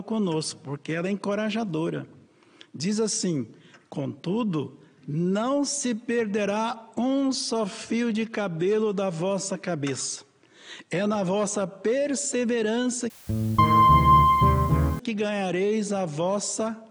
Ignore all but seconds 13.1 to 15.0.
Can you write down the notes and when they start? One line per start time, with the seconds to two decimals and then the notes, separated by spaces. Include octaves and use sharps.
13.29 A2
13.58 A2 D#3 C6
13.89 D2 C3 E3
14.41 D#2 C3 G3
14.69 D#2 C#3 E3